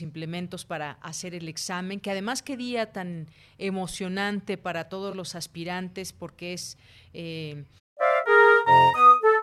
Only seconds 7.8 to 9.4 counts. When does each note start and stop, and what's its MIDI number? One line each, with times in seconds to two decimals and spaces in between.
8.00 8.18 72
8.00 8.18 74
8.00 8.18 76
8.00 8.18 77
8.27 8.57 68
8.27 8.57 70
8.67 8.89 41
8.67 8.89 48
8.67 8.89 82
8.94 9.12 59
8.94 9.12 71
8.94 9.12 87
9.22 9.36 69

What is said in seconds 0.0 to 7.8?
implementos para hacer el examen, que además qué día tan emocionante para todos los aspirantes porque es eh,